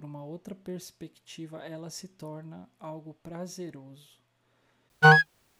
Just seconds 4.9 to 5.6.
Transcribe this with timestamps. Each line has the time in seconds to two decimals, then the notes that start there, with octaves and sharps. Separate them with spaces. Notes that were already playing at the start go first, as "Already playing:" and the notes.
5.03 D#3 F#6
5.12 G#6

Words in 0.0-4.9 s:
uma outra perspectiva, ela se torna algo prazeroso.